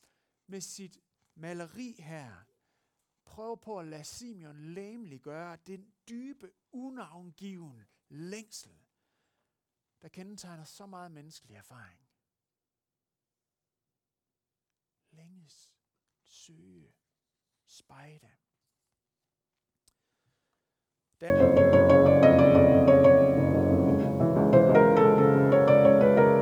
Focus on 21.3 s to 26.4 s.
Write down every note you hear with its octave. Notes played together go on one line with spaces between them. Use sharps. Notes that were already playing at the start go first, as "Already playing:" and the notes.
Already playing: F#1 C#5
F2 C5
F#1 C#5
F#1 C#5
C#3 C#5
C#3 D5
F2 D#5
C#3 D5
F2 D5
F2
C#3 C#5
F2 C#5
C#3
F#1
F#1
F2
C#2
C#3
E3
C#2
E3 C5
C#2
A#4
C#3
A4
C#2
C#3 A4
C#3
C#3 C#5
C#2 D5
C#2 C#5
C#2 B4
C#3 A#4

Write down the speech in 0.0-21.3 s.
med sit maleri her prøver på at lade Simeon læmelig gøre den dybe, unavngiven længsel, der kendetegner så meget menneskelig erfaring. Længes, søge, spejde. Der